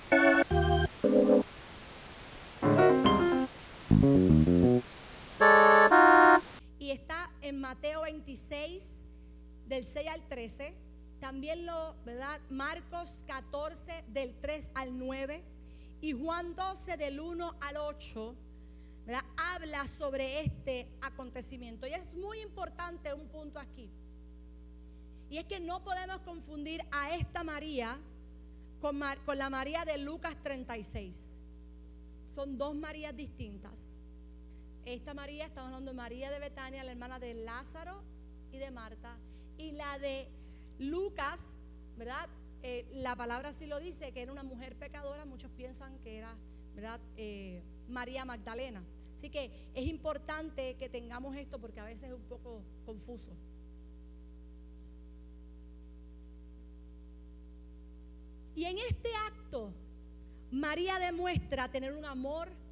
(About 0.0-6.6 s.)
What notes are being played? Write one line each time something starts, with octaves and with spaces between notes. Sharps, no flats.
C#4 E4 F#5 A5 C#6
D#2 F4 G4 G6
G#3 B3 C4 D4
A2 D3 G#3
D#4 F#4 A#4 D#5 E5
C4
E1 C2 G#3 C6 G7
F4
C4
G#1
C#3
F#2
D#2
F2
B2
G#3 A4 C#5 D5
D#4 F4 F#4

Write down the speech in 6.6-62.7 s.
y está en Mateo 26, del 6 al 13. También lo, ¿verdad? Marcos 14, del 3 al 9. Y Juan 12, del 1 al 8. ¿verdad? Habla sobre este acontecimiento. Y es muy importante un punto aquí. Y es que no podemos confundir a esta María con, la María de Lucas 36. Son dos Marías distintas. Esta María, estamos hablando de María de Betania, la hermana de Lázaro y de Marta. Y la de Lucas, ¿verdad? Eh, la palabra sí lo dice, que era una mujer pecadora. Muchos piensan que era, ¿verdad? Eh, María Magdalena. Así que es importante que tengamos esto porque a veces es un poco confuso. Y en este acto, María demuestra tener un amor